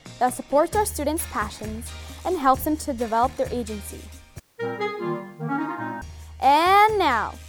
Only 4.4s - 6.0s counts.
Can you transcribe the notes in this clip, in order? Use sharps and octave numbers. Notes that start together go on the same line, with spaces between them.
A#2 G3 C4 A#4
G#4
D#3 G3 A#3 F4
D#3 A#3
C#4
D#4
F4
A#2 G#3 C4 D#4